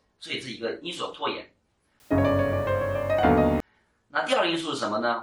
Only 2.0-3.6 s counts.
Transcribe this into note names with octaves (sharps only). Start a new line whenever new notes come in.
G1 F#2 C#3 D#5
C#5
D5
C#5
D5
C5
C#5
D5
D#5
F#5
D#2 D3 F#3 B3 F5
D#5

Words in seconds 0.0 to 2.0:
所以这一个因素拖延。